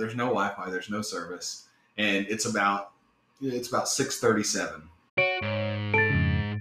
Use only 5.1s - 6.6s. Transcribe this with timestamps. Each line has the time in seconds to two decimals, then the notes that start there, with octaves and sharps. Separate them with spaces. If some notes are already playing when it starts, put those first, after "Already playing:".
5.18 F#4 C#5 D7
5.42 G#2
5.94 A4 A6 D7
6.10 F2 C#3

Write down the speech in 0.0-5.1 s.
There's no Wi-Fi. There's no service, and it's about it's about six thirty-seven